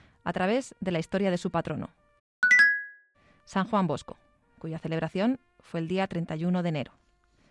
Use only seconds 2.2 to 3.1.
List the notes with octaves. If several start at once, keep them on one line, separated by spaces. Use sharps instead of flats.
F#6
B6
G#6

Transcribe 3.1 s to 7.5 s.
San Juan Bosco, cuya celebración fue el día 31 de enero.